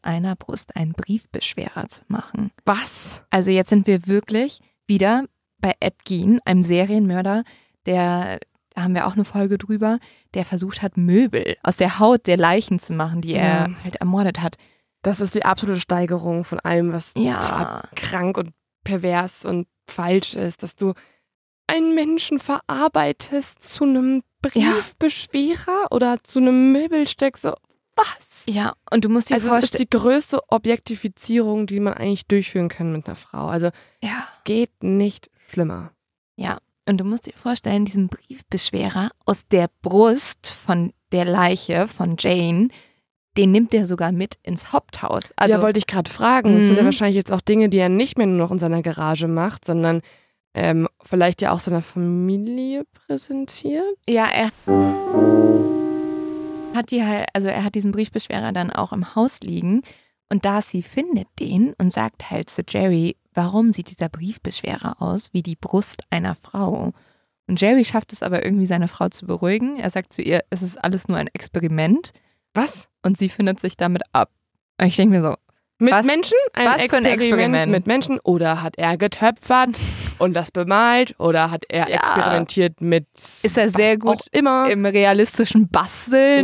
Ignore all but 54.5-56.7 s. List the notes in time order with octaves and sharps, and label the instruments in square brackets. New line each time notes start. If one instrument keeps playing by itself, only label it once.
[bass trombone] G2 [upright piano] G4
[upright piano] F#4
[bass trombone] A2 [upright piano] D#4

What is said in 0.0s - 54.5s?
einer Brust einen Briefbeschwerer zu machen. Was? Also jetzt sind wir wirklich wieder bei Ed Gein, einem Serienmörder, der, da haben wir auch eine Folge drüber, der versucht hat, Möbel aus der Haut der Leichen zu machen, die er Ja. halt ermordet hat. Das ist die absolute Steigerung von allem, was Ja. total krank und pervers und falsch ist, dass du einen Menschen verarbeitest zu einem Briefbeschwerer oder zu einem Möbelstück. So, was? Ja, und du musst dir Also es ist vorstellen. die größte Objektifizierung, die man eigentlich durchführen kann mit einer Frau. Also Ja. geht nicht schlimmer. Und du musst dir vorstellen, diesen Briefbeschwerer aus der Brust von der Leiche von Jane, den nimmt er sogar mit ins Haupthaus. Also ja, wollte ich gerade fragen. Das sind ja Mhm. wahrscheinlich jetzt auch Dinge, die er nicht mehr nur noch in seiner Garage macht, sondern ähm, vielleicht ja auch seiner Familie präsentiert. Ja, er